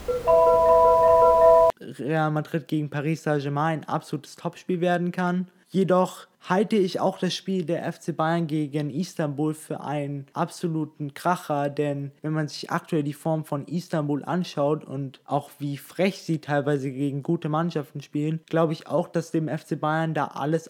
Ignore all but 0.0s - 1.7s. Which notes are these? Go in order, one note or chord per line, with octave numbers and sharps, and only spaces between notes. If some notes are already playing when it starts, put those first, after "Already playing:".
B4
E5 B5
B4
E5 B5
B4
E5 B5
B4
E5 B5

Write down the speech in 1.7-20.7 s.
Real Madrid gegen Paris Saint-Germain ein absolutes Topspiel werden kann. Jedoch halte ich auch das Spiel der FC Bayern gegen Istanbul für einen absoluten Kracher, denn wenn man sich aktuell die Form von Istanbul anschaut und auch wie frech sie teilweise gegen gute Mannschaften spielen, glaube ich auch, dass dem FC Bayern da alles